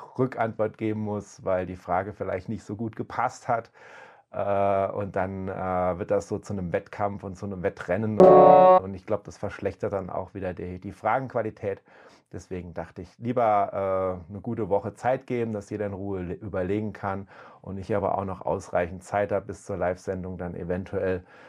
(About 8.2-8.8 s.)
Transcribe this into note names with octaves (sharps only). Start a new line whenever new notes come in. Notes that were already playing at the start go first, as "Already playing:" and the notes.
Already playing: F2 D3 F#3